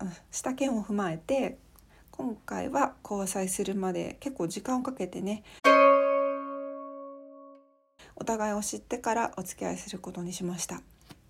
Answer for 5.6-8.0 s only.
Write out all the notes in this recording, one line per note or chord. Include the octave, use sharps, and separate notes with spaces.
C#4 C5 C#5 D#5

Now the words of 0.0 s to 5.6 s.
した件を踏まえて今回は交際するまで結構時間をかけてね